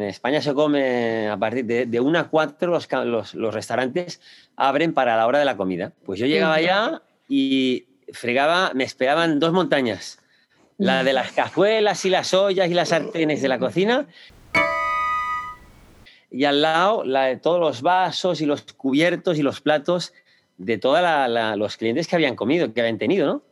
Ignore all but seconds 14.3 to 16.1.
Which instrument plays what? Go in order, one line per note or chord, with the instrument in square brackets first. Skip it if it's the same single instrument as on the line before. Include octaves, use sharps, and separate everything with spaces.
[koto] E4 D5 [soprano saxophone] B5 [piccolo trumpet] D#6 [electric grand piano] C#7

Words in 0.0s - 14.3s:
España se come a partir de, de 1 a 4 los, los, los, restaurantes abren para la hora de la comida. Pues yo llegaba allá y fregaba, me esperaban dos montañas, la de las cazuelas y las ollas y las sartenes de la cocina